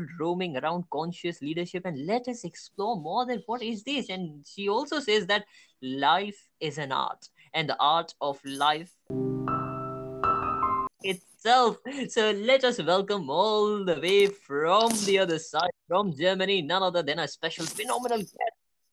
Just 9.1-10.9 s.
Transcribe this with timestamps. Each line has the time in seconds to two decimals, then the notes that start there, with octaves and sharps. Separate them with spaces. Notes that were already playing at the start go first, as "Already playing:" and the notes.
Already playing: C3 D#3 G3
9.48 E6
10.24 E6
10.42 D#6
10.62 C6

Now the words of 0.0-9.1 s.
roaming around conscious leadership. And let us explore more than what is this. And she also says that life is an art, and the art of life